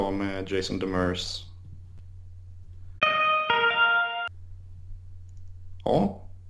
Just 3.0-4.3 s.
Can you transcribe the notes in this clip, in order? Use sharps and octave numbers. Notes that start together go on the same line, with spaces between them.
D#5
A#4
F5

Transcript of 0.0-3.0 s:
av med Jason Demers.